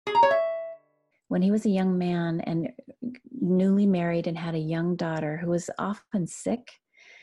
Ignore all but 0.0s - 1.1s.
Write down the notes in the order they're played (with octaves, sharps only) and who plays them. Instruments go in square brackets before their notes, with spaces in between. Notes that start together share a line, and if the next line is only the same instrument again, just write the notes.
[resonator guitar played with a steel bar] G#4
A#5
C#5
E5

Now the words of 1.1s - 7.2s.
when he was a young man and newly married and had a young daughter who was often sick